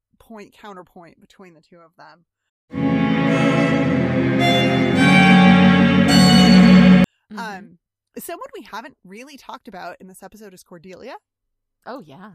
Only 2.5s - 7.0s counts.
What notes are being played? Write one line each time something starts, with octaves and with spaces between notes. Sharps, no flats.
F2 C#3 E3 A3 C#4
E5
F2 C3 F3 G#3
F5
F#2 D3 F#3 A#3 C#4 G5
D2 D3 F#3 A#3 C#4 F#5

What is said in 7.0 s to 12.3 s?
Mhm. Um, someone we haven't really talked about in this episode is Cordelia oh, yeah.